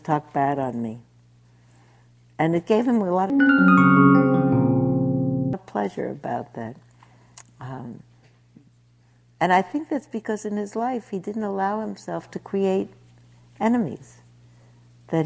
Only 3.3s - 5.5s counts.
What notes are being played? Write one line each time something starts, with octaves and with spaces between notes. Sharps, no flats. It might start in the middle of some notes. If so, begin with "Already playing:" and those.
Already playing: C#4
C4 F#6
F6
F#3
D#6
C#3 C#6
C#3
C4
F3
A#2